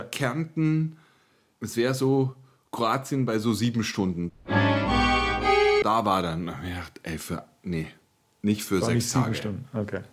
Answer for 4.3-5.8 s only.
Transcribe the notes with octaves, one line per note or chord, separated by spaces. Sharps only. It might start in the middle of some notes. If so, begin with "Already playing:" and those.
G#2 F#3 C#4 D4 E4
A#1 G#2 B3 G4 C#6 G6
G4 G#4 G5 G#5 C#7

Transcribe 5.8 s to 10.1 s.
Da war dann, ey, für, nee, nicht für sechs nicht Tage. Stunden. Okay.